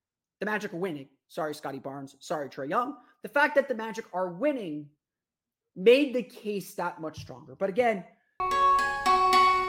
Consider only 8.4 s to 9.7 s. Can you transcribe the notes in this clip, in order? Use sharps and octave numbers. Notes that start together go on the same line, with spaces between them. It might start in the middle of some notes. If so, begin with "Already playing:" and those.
Already playing: F#4
C#5
G#5
F#4
F#4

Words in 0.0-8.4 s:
the Magic are winning, sorry, Scottie Barnes, sorry, Trae Young, the fact that the Magic are winning made the case that much stronger. But again,